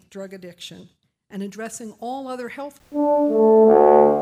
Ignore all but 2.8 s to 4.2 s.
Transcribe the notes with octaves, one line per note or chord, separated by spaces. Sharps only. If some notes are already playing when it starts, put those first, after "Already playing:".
D4
A3
D2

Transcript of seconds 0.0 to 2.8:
drug addiction, and addressing all other health